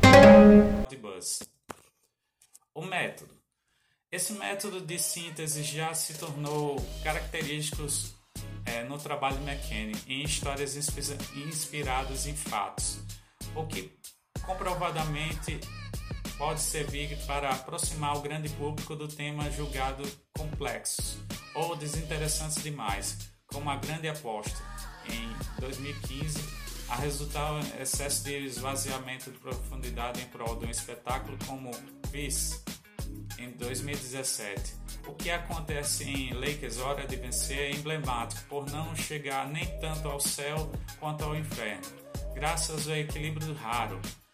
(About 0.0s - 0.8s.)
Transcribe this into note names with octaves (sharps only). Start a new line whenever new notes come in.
C4
C#4
G#3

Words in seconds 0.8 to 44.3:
de Buzz. O método. Esse método de síntese já se tornou característico é, no trabalho McKinney em histórias inspiradas em fatos, o que comprovadamente pode servir para aproximar o grande público do tema julgado complexo ou desinteressantes demais, como a grande aposta em 2015 a resultar um excesso de esvaziamento de profundidade em prol de um espetáculo como Peace em 2017. O que acontece em Lakers Hora de Vencer é emblemático por não chegar nem tanto ao céu quanto ao inferno, graças ao equilíbrio raro.